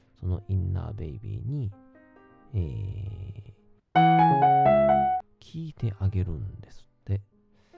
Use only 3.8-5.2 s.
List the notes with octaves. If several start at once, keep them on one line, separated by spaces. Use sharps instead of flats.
E3 F#5
G#5
C#3
F#5
C#2 E5
F#5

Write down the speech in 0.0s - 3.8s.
そのインナーベイビーに、えー、